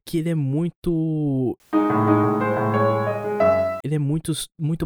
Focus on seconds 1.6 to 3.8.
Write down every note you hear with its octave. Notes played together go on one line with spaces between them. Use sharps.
G#3 D#4
A2
G#3 D#4
A2
G#3 C5
A2
G#3 C#5
G#3
G#3 D#5
G#3
F#2 E5